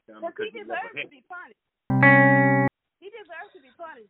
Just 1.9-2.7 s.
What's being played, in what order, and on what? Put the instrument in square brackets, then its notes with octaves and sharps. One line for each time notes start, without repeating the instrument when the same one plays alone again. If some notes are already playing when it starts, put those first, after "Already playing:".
Already playing: [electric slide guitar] C3 G3
C#4